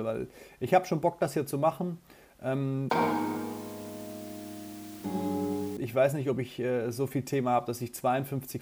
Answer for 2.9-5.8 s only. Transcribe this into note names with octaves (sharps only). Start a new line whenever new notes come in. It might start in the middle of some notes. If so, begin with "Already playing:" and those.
G#2 D#3 F3 A#3 B3 D#4 A#4 G#5
G2 D3 F#3 G#4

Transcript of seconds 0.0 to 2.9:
weil ich habe schon Bock, das hier zu machen. Ähm,